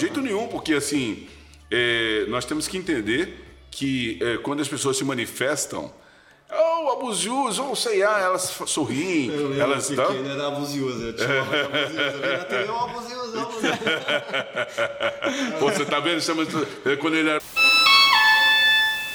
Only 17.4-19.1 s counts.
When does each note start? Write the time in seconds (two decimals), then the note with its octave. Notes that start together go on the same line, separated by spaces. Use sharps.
17.58 E6
17.86 C#6
18.14 A5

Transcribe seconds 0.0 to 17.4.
jeito nenhum, porque assim, é, nós temos que entender que é, quando as pessoas se manifestam, oh, abusios, ou sei lá, elas sorriem, Eu lembro elas que ele era abusioso, eu te chamava de abusioso. Eu vi na TV, "Ô, abusioso, abusioso. Pô, você tá vendo? Chama isso- Quando ele era